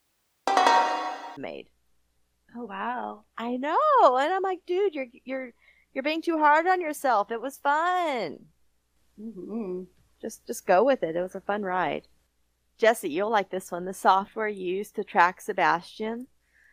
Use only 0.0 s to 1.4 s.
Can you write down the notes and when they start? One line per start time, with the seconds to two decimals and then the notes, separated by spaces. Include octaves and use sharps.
0.47 G4
0.57 F#4
0.67 D#4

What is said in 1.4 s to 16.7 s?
made. Oh wow. I know, and I'm like, dude, you're you're you're being too hard on yourself. It was fun. Mm-hmm. Just just go with it. It was a fun ride. Jesse, you'll like this one. The software used to track Sebastian